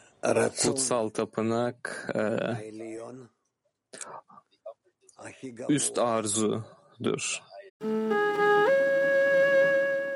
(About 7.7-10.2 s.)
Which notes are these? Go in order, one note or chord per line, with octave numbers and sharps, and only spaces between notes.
A3
G#4
G#4
C#5